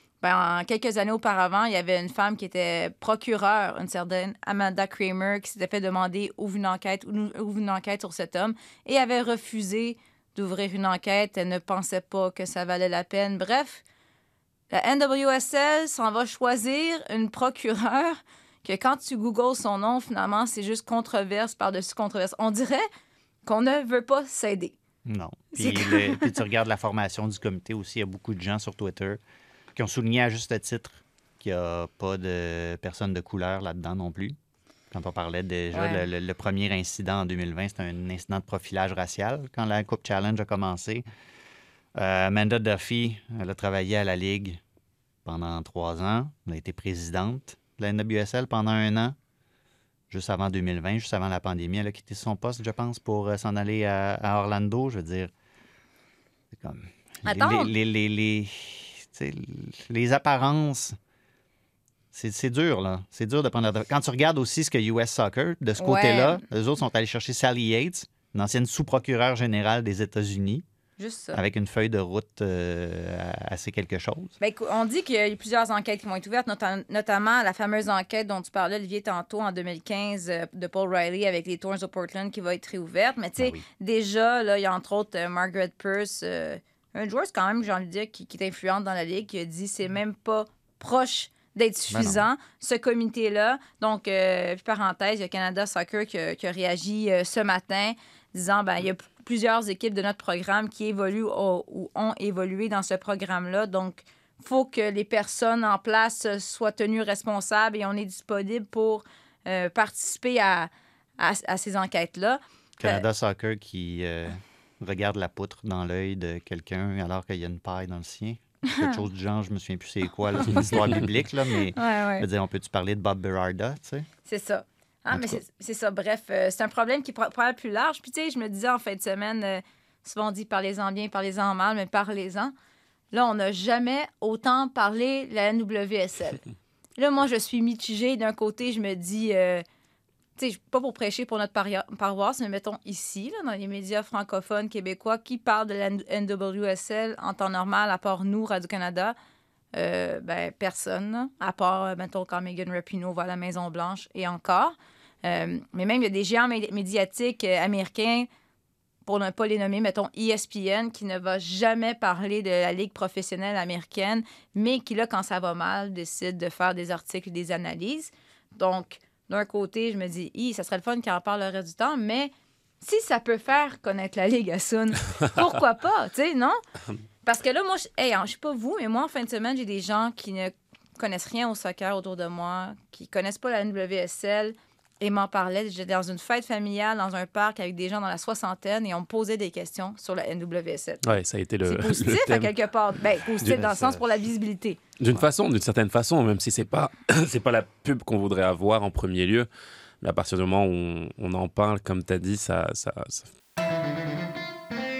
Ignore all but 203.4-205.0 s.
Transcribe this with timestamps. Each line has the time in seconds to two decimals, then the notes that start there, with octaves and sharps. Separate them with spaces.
203.58 F3 E4
203.70 E3
203.84 D3
203.96 E3
204.07 D3
204.17 F3
204.36 F4
204.71 A#3
204.76 C4